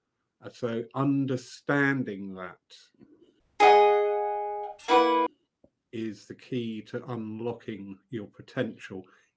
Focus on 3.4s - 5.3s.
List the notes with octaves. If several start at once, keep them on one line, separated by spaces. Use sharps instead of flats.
G#4 D#5 F#5
A#3 E4 B4 F#5